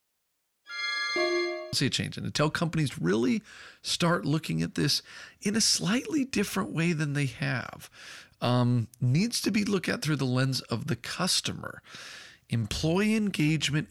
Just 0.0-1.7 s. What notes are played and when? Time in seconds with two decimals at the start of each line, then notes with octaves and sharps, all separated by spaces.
0.69 D6 F6 G#6 C7
1.16 F4 D#5 C#6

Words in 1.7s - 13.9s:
see it changing until companies really start looking at this in a slightly different way than they have. Um, needs to be looked at through the lens of the customer. Employee engagement